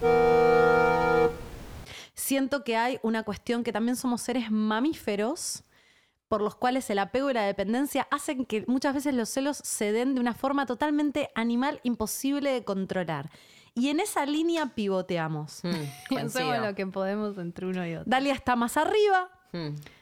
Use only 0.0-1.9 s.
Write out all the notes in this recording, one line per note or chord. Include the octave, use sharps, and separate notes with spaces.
E3 B3 A#4